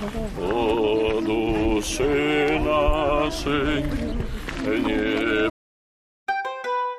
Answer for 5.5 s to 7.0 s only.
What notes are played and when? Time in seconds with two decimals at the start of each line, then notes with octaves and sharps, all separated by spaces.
6.28 G5
6.45 C5
6.64 B4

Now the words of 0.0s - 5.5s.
о душе нашей не